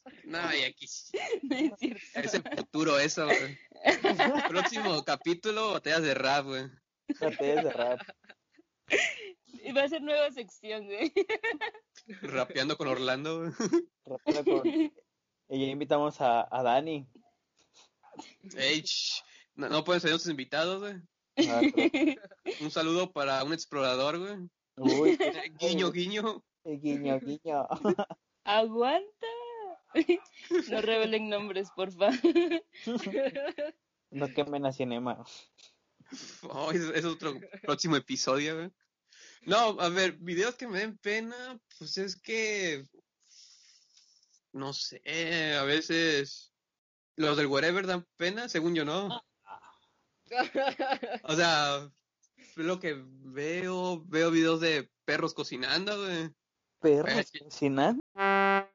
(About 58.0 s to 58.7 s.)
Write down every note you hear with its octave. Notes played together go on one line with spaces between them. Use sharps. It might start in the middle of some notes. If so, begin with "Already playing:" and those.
G3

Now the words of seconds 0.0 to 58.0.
No, y aquí. No es cierto. Es el futuro eso, güey. Próximo capítulo, batallas de rap, güey. batallas de rap. Y Va a ser nueva sección, güey. Rapeando con Orlando, güey. Rápido con- Y ya invitamos a, a Dani. Ey, no, no pueden ser nuestros invitados, güey. Ah, pero- Un saludo para un explorador, güey. Uy, Guiño, guiño. guiño, guiño. ¡Aguanta! No revelen nombres, porfa. No quemen a Cinema. Oh, es, es otro próximo episodio, güey. No, a ver, videos que me den pena, pues es que no sé, a veces los del wherever dan pena, según yo no. O sea, lo que veo, veo videos de perros cocinando, güey. Perros cocinando.